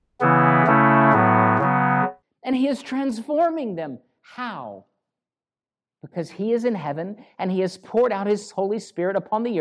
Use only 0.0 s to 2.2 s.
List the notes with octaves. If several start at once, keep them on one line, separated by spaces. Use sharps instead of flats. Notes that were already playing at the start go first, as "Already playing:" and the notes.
C#3 E3 B3 E4
C#3 A3 C#4 E4
A2 F#3 B3
C#3 F#3 B3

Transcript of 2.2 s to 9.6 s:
and he is transforming them. How? because he is in heaven and he has poured out his Holy Spirit upon the